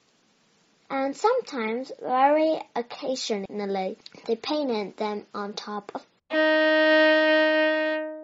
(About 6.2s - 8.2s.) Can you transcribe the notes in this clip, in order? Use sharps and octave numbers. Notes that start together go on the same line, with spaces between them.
D#4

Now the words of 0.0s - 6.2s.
And sometimes, very occasionally, they painted them on top of